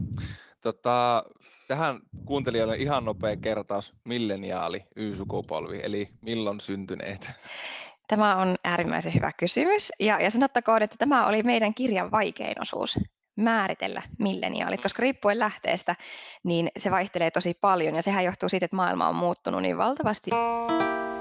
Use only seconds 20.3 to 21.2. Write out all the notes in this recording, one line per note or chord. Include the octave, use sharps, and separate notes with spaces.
A#3
E4
G4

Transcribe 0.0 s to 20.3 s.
Tota, tähän kuuntelijoille ihan nopea kertaus, milleniaali Y-sukupolvi, eli milloin syntyneet? Tämä on äärimmäisen hyvä kysymys. Ja, ja sanottakoon, että tämä oli meidän kirjan vaikein osuus määritellä milleniaalit, koska riippuen lähteestä, niin se vaihtelee tosi paljon ja sehän johtuu siitä, että maailma on muuttunut niin valtavasti